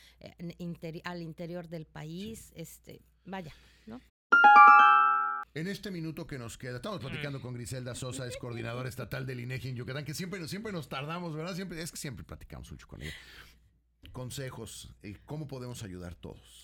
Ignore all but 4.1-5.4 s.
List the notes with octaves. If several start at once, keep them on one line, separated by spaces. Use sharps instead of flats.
F6
G#5
D6
E6
G6